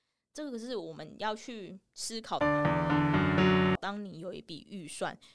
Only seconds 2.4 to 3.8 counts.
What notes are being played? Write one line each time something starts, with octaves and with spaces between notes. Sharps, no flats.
D3 D5
E2
D3
F#2
F#3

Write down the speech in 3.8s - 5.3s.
当你有一笔预算，